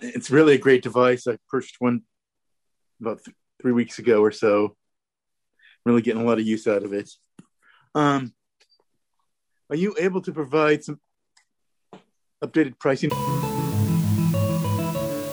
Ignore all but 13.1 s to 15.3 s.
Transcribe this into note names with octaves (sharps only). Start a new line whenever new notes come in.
C#2 B4
C#3 E3
C#2 A4
C#3 E3
G#2
E3
G#2
E3
G#2 C#5
E3
G#2 B4
E3 E4
D2 C#5
D3